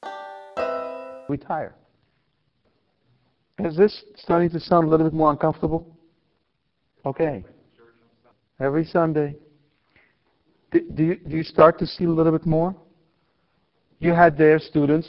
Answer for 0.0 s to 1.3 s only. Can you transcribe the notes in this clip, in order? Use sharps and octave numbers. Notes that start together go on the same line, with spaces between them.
D4 G4
C4 B4 D#5 E5 E6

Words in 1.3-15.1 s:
retire. Is this starting to sound a little bit more uncomfortable? Okay. Every Sunday. Do, do, you, do you start to see a little bit more? You had there students